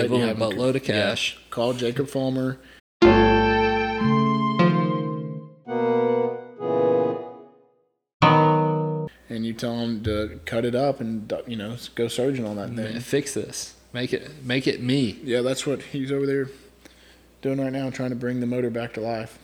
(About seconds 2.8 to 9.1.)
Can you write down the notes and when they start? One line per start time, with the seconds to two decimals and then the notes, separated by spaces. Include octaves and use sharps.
3.02 G1 A3 F4 A4 C#5 G5
4.01 C#3 A3 C6
4.59 D#3 F3 C5
5.67 B2 A#3 B3 F#5
6.59 A#2 C#3 E3 B3 G#4
8.22 D#3 F#3 B3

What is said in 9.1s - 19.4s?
and you tell him to cut it up and you know go surgeon on that thing. fix this. Make it make it me. Yeah, that's what he's over there doing right now, trying to bring the motor back to life.